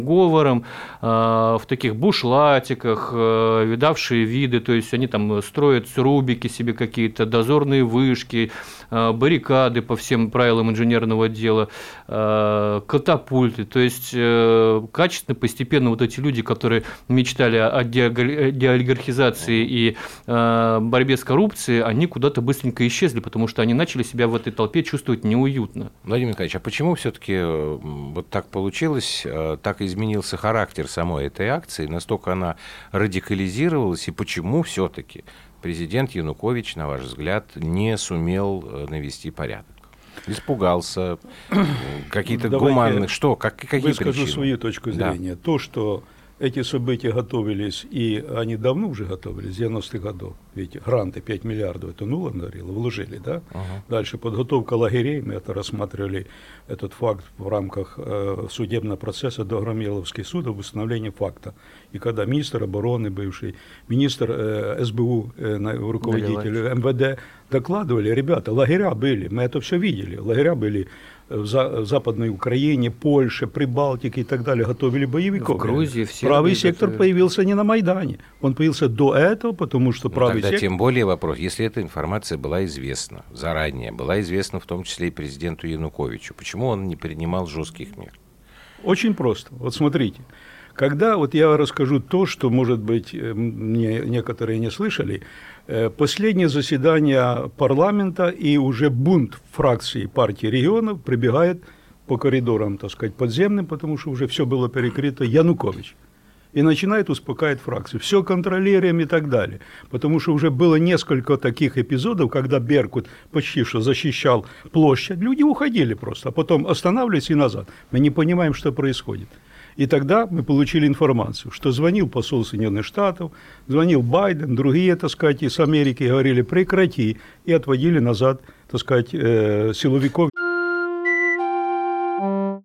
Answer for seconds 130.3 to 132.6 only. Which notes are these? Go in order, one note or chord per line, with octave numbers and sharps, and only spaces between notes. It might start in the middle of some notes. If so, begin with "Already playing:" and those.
F4 F6
B6
G5
G3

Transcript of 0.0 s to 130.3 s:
говором, а, в таких бушлатиках, э, видавшие виды, то есть они там строят рубики себе какие-то, дозорные вышки, э, баррикады по всем правилам инженерного дела, э, катапульты, то есть э, качественно, постепенно вот эти люди, которые мечтали о деолигархизации и борьбе с коррупцией, они куда-то быстренько исчезли, потому что они начали себя в этой толпе чувствовать неуютно. Владимир Николаевич, а почему все-таки вот так получилось, так изменился характер самой этой акции, настолько она радикализировалась, и почему все-таки президент Янукович, на ваш взгляд, не сумел э, навести порядок? Испугался, какие-то гуманные... Что? Как, какие Выскажу причины? свою точку зрения. Да. То, что эти события готовились, и они давно уже готовились, с 90-х годов. Ведь гранты 5 миллиардов, это Нулан говорил, вложили, да? Ага. Дальше подготовка лагерей, мы это рассматривали, этот факт в рамках э, судебного процесса до Громиловский суд об установлении факта. И когда министр обороны бывший, министр э, СБУ, э, руководитель МВД докладывали, ребята, лагеря были, мы это все видели, лагеря были в Западной Украине, Польше, Прибалтике и так далее готовили боевиков. В Грузии все. Правый сектор готовили. появился не на Майдане. Он появился до этого, потому что ну, правый тогда сектор... тем более вопрос, если эта информация была известна заранее, была известна в том числе и президенту Януковичу, почему он не принимал жестких мер? Очень просто. Вот смотрите. Когда, вот я расскажу то, что, может быть, э, мне некоторые не слышали, последнее заседание парламента и уже бунт фракции партии регионов прибегает по коридорам, так сказать, подземным, потому что уже все было перекрыто, Янукович. И начинает успокаивать фракцию. Все контролируем и так далее. Потому что уже было несколько таких эпизодов, когда Беркут почти что защищал площадь. Люди уходили просто, а потом останавливались и назад. Мы не понимаем, что происходит. И тогда мы получили информацию, что звонил посол Соединенных Штатов, звонил Байден, другие, так сказать, из Америки, говорили, прекрати, и отводили назад так сказать, э, силовиков